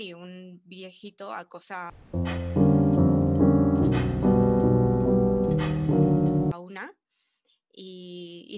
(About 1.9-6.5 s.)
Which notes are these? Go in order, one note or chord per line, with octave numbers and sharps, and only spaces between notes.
F2
D3 G3 A#3 C#4
F2
D3 G3 A#3 C#4
B1
B2 G3
B1
B2 G3
D#2
D3 F#3 A#3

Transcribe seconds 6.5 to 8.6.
a una y,